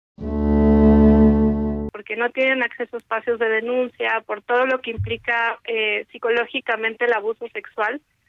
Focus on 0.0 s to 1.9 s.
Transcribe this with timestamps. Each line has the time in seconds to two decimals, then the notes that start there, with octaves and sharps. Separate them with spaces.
0.22 D2 A3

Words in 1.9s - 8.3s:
porque no tienen acceso a espacios de denuncia, por todo lo que implica eh, psicológicamente el abuso sexual,